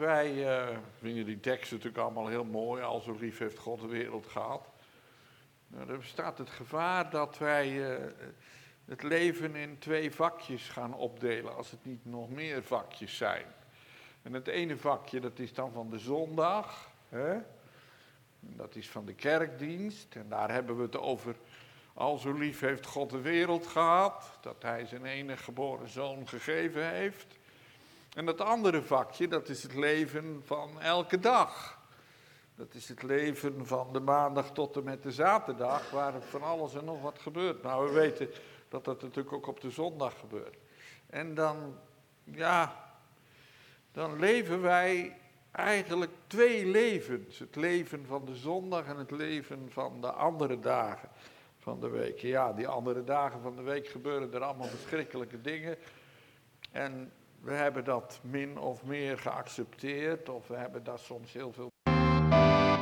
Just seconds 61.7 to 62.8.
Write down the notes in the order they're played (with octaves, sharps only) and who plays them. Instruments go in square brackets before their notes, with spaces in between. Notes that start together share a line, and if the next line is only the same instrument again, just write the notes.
[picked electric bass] D#2 [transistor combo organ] C4
[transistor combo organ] G2 B3 D4 [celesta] E5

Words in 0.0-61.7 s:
wij, uh, vinden die teksten natuurlijk allemaal heel mooi, al zo lief heeft God de wereld gehad. Nou, er bestaat het gevaar dat wij uh, het leven in twee vakjes gaan opdelen, als het niet nog meer vakjes zijn. En het ene vakje, dat is dan van de zondag, hè? dat is van de kerkdienst, en daar hebben we het over al zo lief heeft God de wereld gehad, dat hij zijn enige geboren zoon gegeven heeft. En dat andere vakje, dat is het leven van elke dag. Dat is het leven van de maandag tot en met de zaterdag, waar van alles en nog wat gebeurt. Nou, we weten dat dat natuurlijk ook op de zondag gebeurt. En dan, ja, dan leven wij eigenlijk twee levens. Het leven van de zondag en het leven van de andere dagen van de week. Ja, die andere dagen van de week gebeuren er allemaal verschrikkelijke dingen. En we hebben dat min of meer geaccepteerd, of we hebben daar soms heel veel